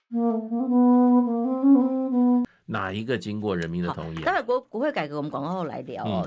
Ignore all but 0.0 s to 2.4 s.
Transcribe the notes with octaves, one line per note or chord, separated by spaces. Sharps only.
A#3
A3
A#3
C4
B3
A#3
C4
C#4
B3
C4
B3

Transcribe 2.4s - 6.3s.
哪一个经过人民的同意？待会国国会改革，我们广告后来聊哦。